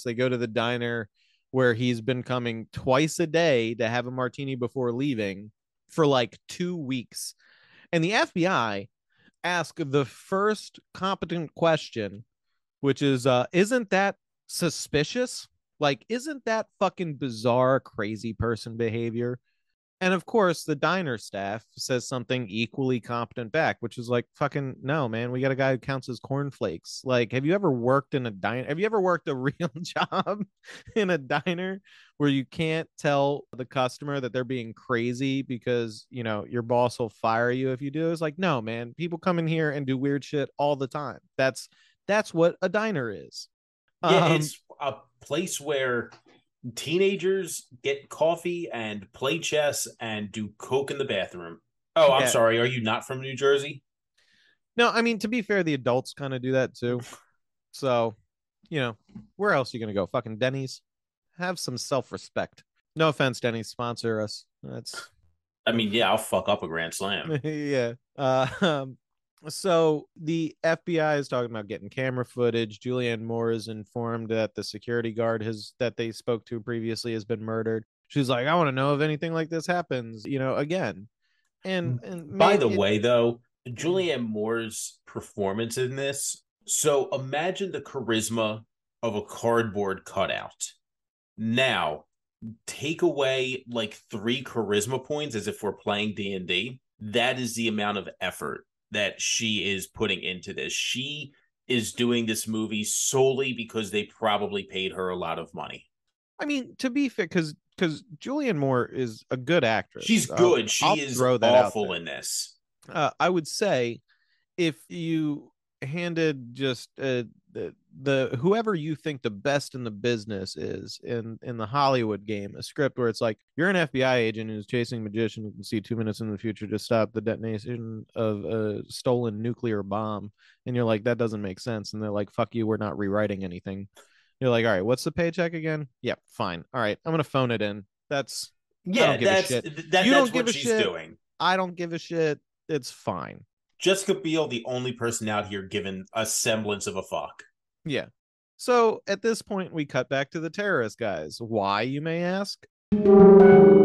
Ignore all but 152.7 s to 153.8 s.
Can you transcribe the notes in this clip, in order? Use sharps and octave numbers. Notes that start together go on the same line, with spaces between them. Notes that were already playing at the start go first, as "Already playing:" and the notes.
G#3
G4
F#3
F#5
D#3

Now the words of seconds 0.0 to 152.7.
They go to the diner where he's been coming twice a day to have a martini before leaving for like two weeks and the FBI ask the first competent question, which is, uh, isn't that suspicious? Like, isn't that fucking bizarre, crazy person behavior? And of course, the diner staff says something equally competent back, which is like, fucking no, man. We got a guy who counts his cornflakes. Like, have you ever worked in a diner? Have you ever worked a real job in a diner where you can't tell the customer that they're being crazy because, you know, your boss will fire you if you do? It's like, no, man. People come in here and do weird shit all the time. That's that's what a diner is. Yeah, um, it's a place where teenagers get coffee and play chess and do coke in the bathroom. Oh, I'm yeah. sorry. Are you not from New Jersey? No, I mean to be fair, the adults kind of do that too. So, you know, where else are you gonna go? Fucking Denny's. Have some self-respect. No offense, Denny's sponsor us. That's. I mean, yeah, I'll fuck up a grand slam. yeah. Uh, um, so the FBI is talking about getting camera footage. Julianne Moore is informed that the security guard has that they spoke to previously has been murdered. She's like, I want to know if anything like this happens, you know, again. And mm. and by the it, way, though, Julianne Moore's performance in this. So imagine the charisma of a cardboard cutout. Now, take away like three charisma points as if we're playing D&D. That is the amount of effort that she is putting into this. She is doing this movie solely because they probably paid her a lot of money. I mean, to be fair, because because Julianne Moore is a good actress. She's good. Uh, she I'll is awful in this. Uh, I would say if you handed just uh, the, the whoever you think the best in the business is in in the Hollywood game, a script where it's like you're an FBI agent who's chasing a magician who can see two minutes in the future to stop the detonation of a stolen nuclear bomb, and you're like that doesn't make sense, and they're like fuck you, we're not rewriting anything. You're like, all right, what's the paycheck again? Yep, yeah, fine. All right, I'm gonna phone it in. That's yeah, that's that, you that's don't give what a she's shit. doing. I don't give a shit. It's fine. Jessica Biel, the only person out here given a semblance of a fuck. Yeah. So at this point, we cut back to the terrorist guys. Why, you may ask?